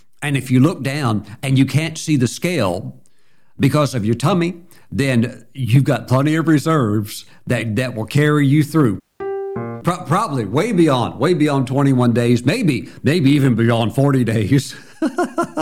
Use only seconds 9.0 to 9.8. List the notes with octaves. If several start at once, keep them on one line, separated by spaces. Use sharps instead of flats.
G4
A#2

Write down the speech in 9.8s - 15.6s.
Pro- probably way beyond, way beyond 21 days, maybe, maybe even beyond 40 days.